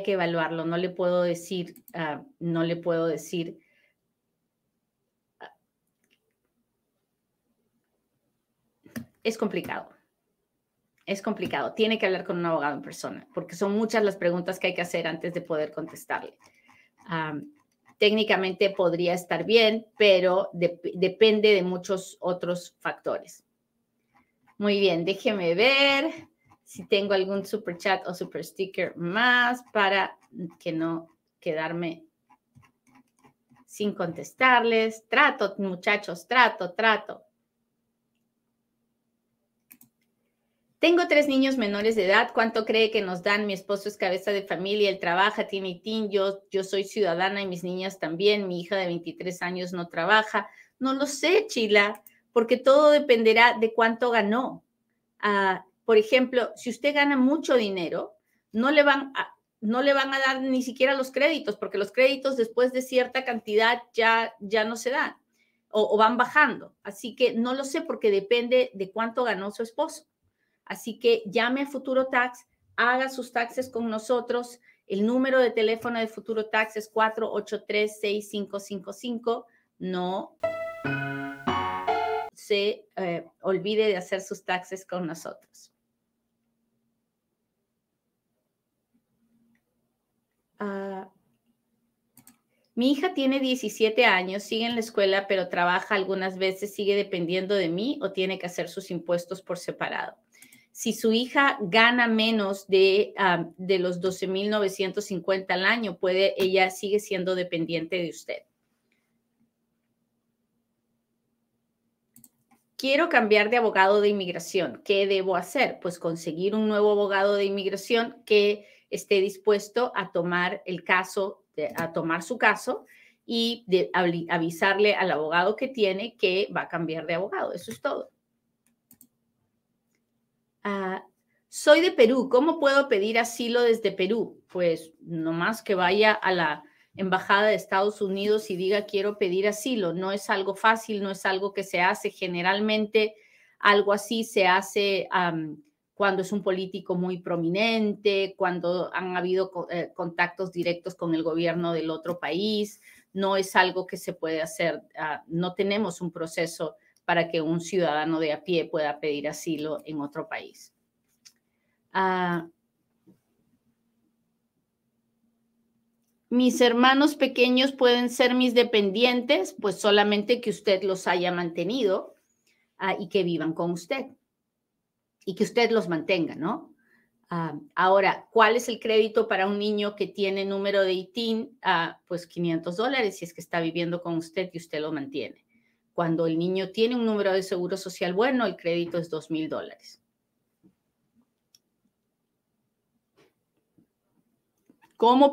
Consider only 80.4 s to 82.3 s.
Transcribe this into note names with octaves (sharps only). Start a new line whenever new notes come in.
E5
C#3 F#6 D#7
F#2 F#4 C#6 F#7
A4 F5 F#5 G#5